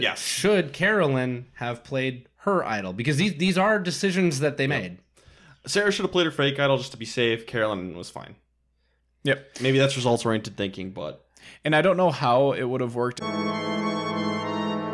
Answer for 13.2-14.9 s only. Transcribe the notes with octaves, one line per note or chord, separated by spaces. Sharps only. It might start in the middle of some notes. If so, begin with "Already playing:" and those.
Already playing: G#2 E3 A3 C#6
C6
C#6
C6
A#5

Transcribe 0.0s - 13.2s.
Yes. should Carolyn have played her idol? Because these these are decisions that they made. Sarah should have played her fake idol just to be safe. Carolyn was fine. Yep. Maybe that's results oriented thinking, but And I don't know how it would have worked